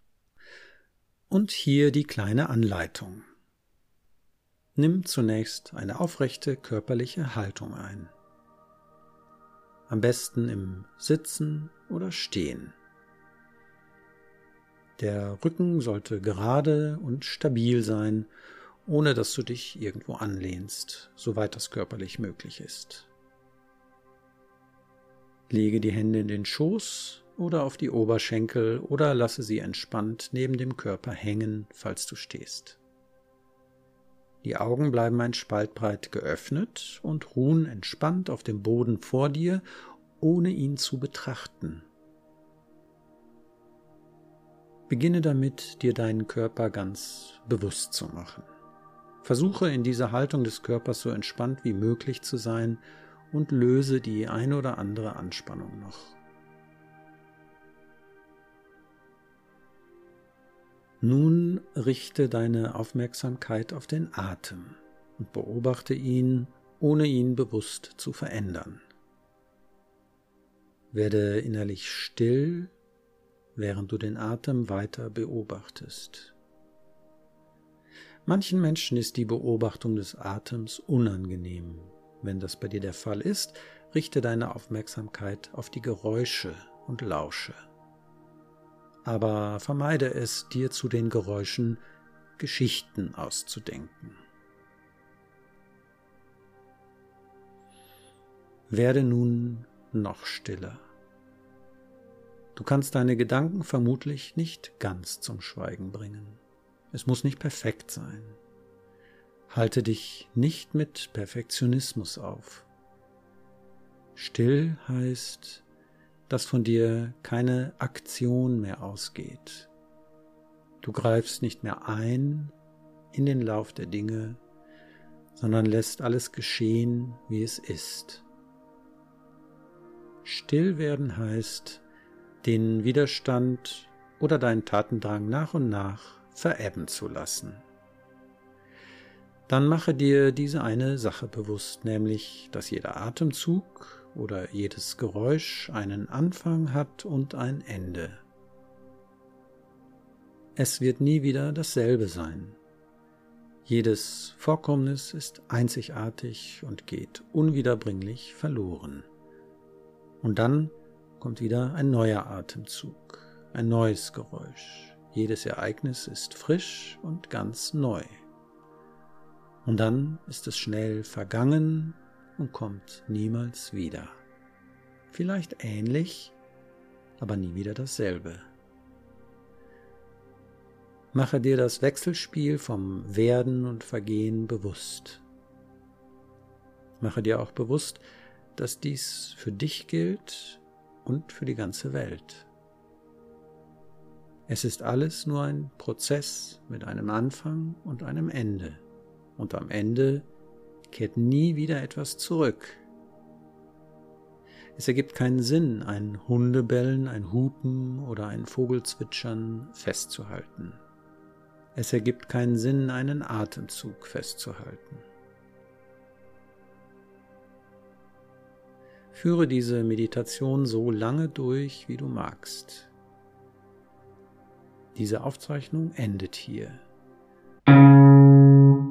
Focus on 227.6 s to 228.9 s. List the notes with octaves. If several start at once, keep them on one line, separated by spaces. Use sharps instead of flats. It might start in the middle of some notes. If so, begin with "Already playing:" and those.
C#3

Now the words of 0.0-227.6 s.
Und hier die kleine Anleitung. Nimm zunächst eine aufrechte körperliche Haltung ein. Am besten im Sitzen oder Stehen. Der Rücken sollte gerade und stabil sein, ohne dass du dich irgendwo anlehnst, soweit das körperlich möglich ist. Lege die Hände in den Schoß oder auf die Oberschenkel oder lasse sie entspannt neben dem Körper hängen, falls du stehst. Die Augen bleiben ein Spaltbreit geöffnet und ruhen entspannt auf dem Boden vor dir, ohne ihn zu betrachten. Beginne damit, dir deinen Körper ganz bewusst zu machen. Versuche in dieser Haltung des Körpers so entspannt wie möglich zu sein und löse die eine oder andere Anspannung noch. Nun richte deine Aufmerksamkeit auf den Atem und beobachte ihn, ohne ihn bewusst zu verändern. Werde innerlich still, während du den Atem weiter beobachtest. Manchen Menschen ist die Beobachtung des Atems unangenehm. Wenn das bei dir der Fall ist, richte deine Aufmerksamkeit auf die Geräusche und lausche aber vermeide es, dir zu den Geräuschen Geschichten auszudenken. Werde nun noch stiller. Du kannst deine Gedanken vermutlich nicht ganz zum Schweigen bringen. Es muss nicht perfekt sein. Halte dich nicht mit Perfektionismus auf. Still heißt, dass von dir keine Aktion mehr ausgeht. Du greifst nicht mehr ein in den Lauf der Dinge, sondern lässt alles geschehen, wie es ist. Still werden heißt, den Widerstand oder deinen Tatendrang nach und nach verebben zu lassen. Dann mache dir diese eine Sache bewusst, nämlich, dass jeder Atemzug oder jedes Geräusch einen Anfang hat und ein Ende. Es wird nie wieder dasselbe sein. Jedes Vorkommnis ist einzigartig und geht unwiederbringlich verloren. Und dann kommt wieder ein neuer Atemzug, ein neues Geräusch. Jedes Ereignis ist frisch und ganz neu. Und dann ist es schnell vergangen und kommt niemals wieder. Vielleicht ähnlich, aber nie wieder dasselbe. Mache dir das Wechselspiel vom Werden und Vergehen bewusst. Mache dir auch bewusst, dass dies für dich gilt und für die ganze Welt. Es ist alles nur ein Prozess mit einem Anfang und einem Ende. Und am Ende kehrt nie wieder etwas zurück. Es ergibt keinen Sinn, ein Hundebellen, ein Hupen oder ein Vogelzwitschern festzuhalten. Es ergibt keinen Sinn, einen Atemzug festzuhalten. Führe diese Meditation so lange durch, wie du magst. Diese Aufzeichnung endet hier.